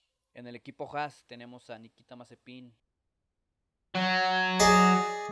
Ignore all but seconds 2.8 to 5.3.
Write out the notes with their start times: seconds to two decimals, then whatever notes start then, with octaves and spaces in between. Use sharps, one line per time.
3.95 F#3
4.60 G#4 D5 D#5